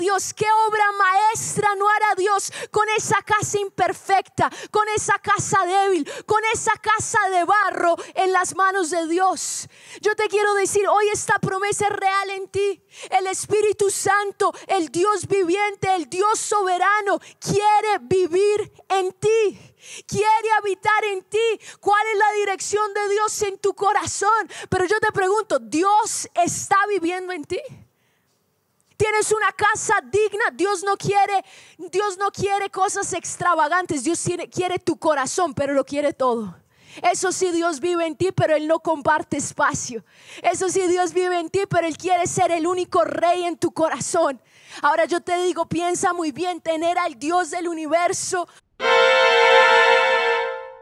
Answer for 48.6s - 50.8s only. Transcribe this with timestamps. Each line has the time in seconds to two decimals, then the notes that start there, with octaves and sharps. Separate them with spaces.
48.84 A#4 C5 E5 F#5 A5